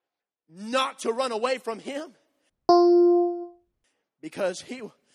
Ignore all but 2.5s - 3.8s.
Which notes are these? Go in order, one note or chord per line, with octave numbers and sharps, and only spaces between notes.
F4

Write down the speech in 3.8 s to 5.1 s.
because He will